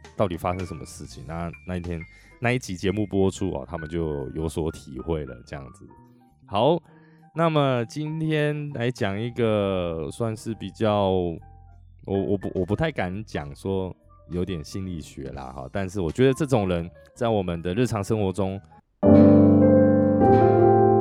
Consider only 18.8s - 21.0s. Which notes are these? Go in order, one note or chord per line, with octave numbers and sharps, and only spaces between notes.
G2 D3 A3 C4 D5
C5
A2 A3 C4 G4
F4
G4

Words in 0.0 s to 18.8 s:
到底发生什么事情。那那一天那一集节目播出哦，他们就有所体会了。这样子，好，那么今天来讲一个算是比较，我我不我不太敢讲说有点心理学啦哈，但是我觉得这种人在我们的日常生活中。